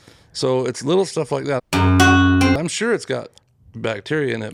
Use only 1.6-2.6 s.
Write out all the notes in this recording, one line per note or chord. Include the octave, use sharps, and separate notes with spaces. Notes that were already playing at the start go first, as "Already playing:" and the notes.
F#2
F#4
C4